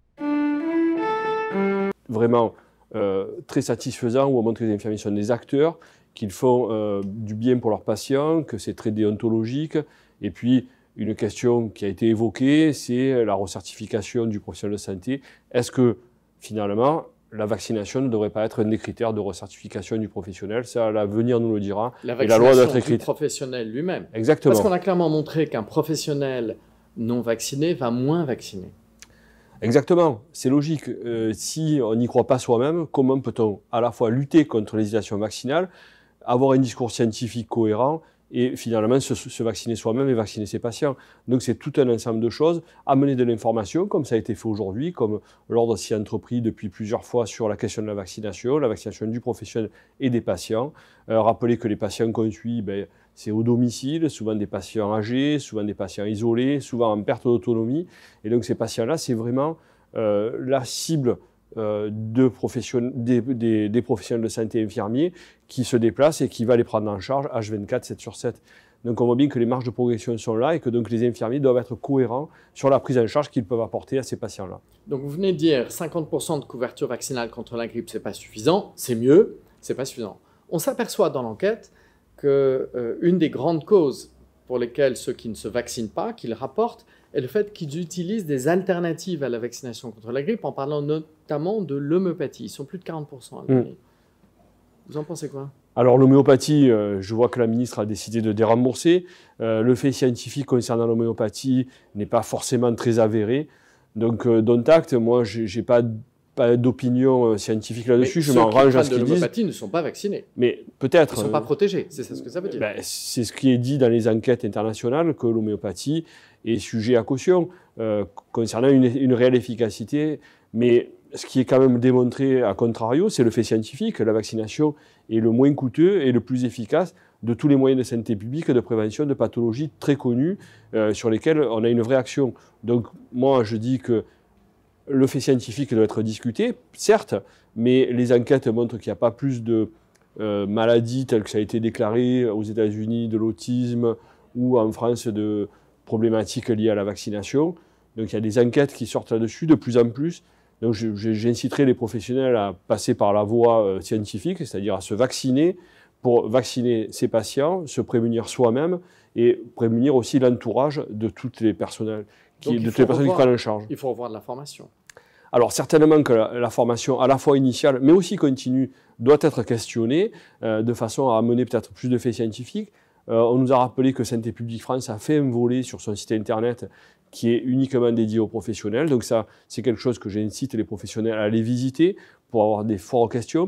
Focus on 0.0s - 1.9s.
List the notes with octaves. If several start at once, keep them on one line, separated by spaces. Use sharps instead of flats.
D4
E4
A4
G3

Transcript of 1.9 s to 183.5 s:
vraiment euh, très satisfaisants où on montre que les infirmiers sont des acteurs, qu'ils font euh, du bien pour leurs patients, que c'est très déontologique et puis une question qui a été évoquée, c'est la recertification du professionnel de santé. Est-ce que finalement la vaccination ne devrait pas être un des critères de recertification du professionnel? Ça, l'avenir nous le dira. La vaccination la du professionnel lui-même. Exactement. Parce qu'on a clairement montré qu'un professionnel non vacciné va moins vacciner. Exactement, c'est logique. Euh, si on n'y croit pas soi-même, comment peut-on à la fois lutter contre l'hésitation vaccinale, avoir un discours scientifique cohérent et finalement se, vacciner soi-même et vacciner ses patients? Donc c'est tout un ensemble de choses. Amener de l'information, comme ça a été fait aujourd'hui, comme l'ordre s'y a entrepris depuis plusieurs fois sur la question de la vaccination, la vaccination du professionnel et des patients. Euh, rappeler que les patients qu'on suit, ben, c'est au domicile, souvent des patients âgés, souvent des patients isolés, souvent en perte d'autonomie. Et donc ces patients-là, c'est vraiment euh, la cible euh, de des, des, professionnels de santé infirmiers qui se déplacent et qui va les prendre en charge H24, 7 sur 7. Donc on voit bien que les marges de progression sont là et que donc les infirmiers doivent être cohérents sur la prise en charge qu'ils peuvent apporter à ces patients-là. Donc vous venez de dire 50% de couverture vaccinale contre la grippe, c'est pas suffisant, c'est mieux, c'est pas suffisant. On s'aperçoit dans l'enquête que euh, une des grandes causes pour lesquelles ceux qui ne se vaccinent pas, qu'ils rapportent, est le fait qu'ils utilisent des alternatives à la vaccination contre la grippe, en parlant notamment de l'homéopathie. Ils sont plus de 40% à mm. Vous en pensez quoi? Alors l'homéopathie, euh, je vois que la ministre a décidé de dérembourser. Euh, le fait scientifique concernant l'homéopathie n'est pas forcément très avéré. Donc, euh, dont acte, moi, j'ai pas pas d'opinion scientifique là-dessus, je m'en range à ce qu'ils disent. l'homéopathie ne sont pas vaccinés. Mais peut-être. Ils ne sont pas protégés, c'est ce que ça veut dire. Ben, c'est ce qui est dit dans les enquêtes internationales, que l'homéopathie est sujet à caution concernant une, une, réelle efficacité. Mais ce qui est quand même démontré à contrario, c'est le fait scientifique. La vaccination est le moins coûteux et le plus efficace de tous les moyens de santé publique de prévention de pathologies très connues euh, sur lesquelles on a une vraie action. Donc moi, je dis que le fait scientifique doit être discuté, certes, mais les enquêtes montrent qu'il n'y a pas plus de euh, maladies telles que ça a été déclaré aux États-Unis, de l'autisme ou en France de problématiques liées à la vaccination. Donc il y a des enquêtes qui sortent là-dessus de plus en plus. Donc j'inciterai les professionnels à passer par la voie euh, scientifique, c'est-à-dire à se vacciner pour vacciner ses patients, se prémunir soi-même et prémunir aussi l'entourage de toutes les, personnels qui, de toutes les personnes qui prennent en charge. Il faut avoir de la formation. Alors certainement que la, formation à la fois initiale, mais aussi continue, doit être questionnée euh, de façon à amener peut-être plus de faits scientifiques. Euh, on nous a rappelé que Santé publique France a fait un volet sur son site internet qui est uniquement dédié aux professionnels. Donc ça, c'est quelque chose que j'incite les professionnels à aller visiter pour avoir des foires questions,